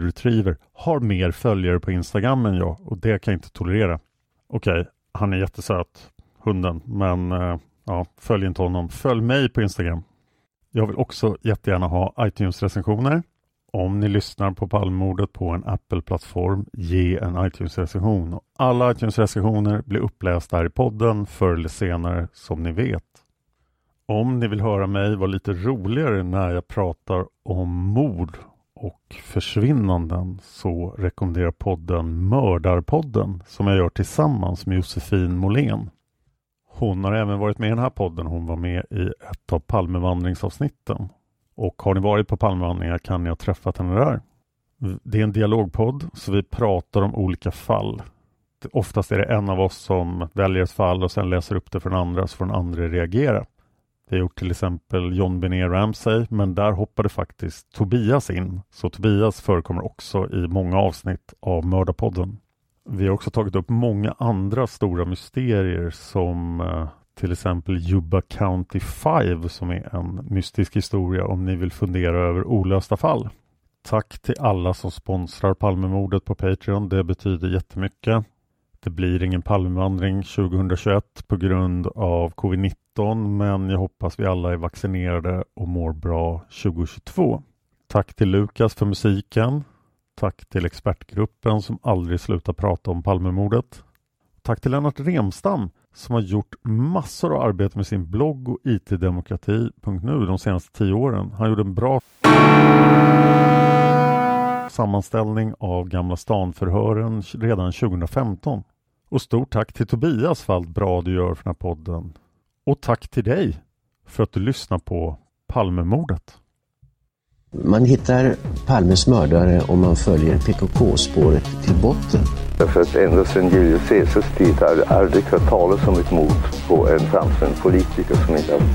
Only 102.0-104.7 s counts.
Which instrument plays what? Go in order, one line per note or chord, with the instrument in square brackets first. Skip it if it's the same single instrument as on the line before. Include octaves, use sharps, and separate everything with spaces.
[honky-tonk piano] B1 C#6 [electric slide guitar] D3 A4 [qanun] A3 D#4 F4 [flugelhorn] B3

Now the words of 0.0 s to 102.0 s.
Retriever har mer följare på Instagram än jag och det kan jag inte tolerera. Okej, okay, han är jättesöt, hunden, men eh, ja, följ inte honom. Följ mig på Instagram. Jag vill också jättegärna ha iTunes-recensioner. Om ni lyssnar på Palmemordet på en Apple-plattform, ge en iTunes-recension. Alla iTunes-recensioner blir upplästa här i podden förr eller senare, som ni vet. Om ni vill höra mig vara lite roligare när jag pratar om mord och försvinnanden så rekommenderar podden Mördarpodden som jag gör tillsammans med Josefin Måhlén. Hon har även varit med i den här podden. Hon var med i ett av Palmevandringsavsnitten. Och har ni varit på Palmevandringar kan ni ha träffat henne där. Det är en dialogpodd så vi pratar om olika fall. Oftast är det en av oss som väljer ett fall och sen läser upp det för den andra så får den andra reagera. Vi har gjort till exempel John Benet Ramsey, men där hoppade faktiskt Tobias in. Så Tobias förekommer också i många avsnitt av Mördarpodden. Vi har också tagit upp många andra stora mysterier som eh, till exempel Yuba County 5 som är en mystisk historia om ni vill fundera över olösta fall. Tack till alla som sponsrar Palmemordet på Patreon. Det betyder jättemycket. Det blir ingen Palmevandring 2021 på grund av covid-19 men jag hoppas vi alla är vaccinerade och mår bra 2022. Tack till Lukas för musiken. Tack till expertgruppen som aldrig slutar prata om Palmemordet. Tack till Lennart Remstam som har gjort massor av arbete med sin blogg och itdemokrati.nu de senaste tio åren. Han gjorde en bra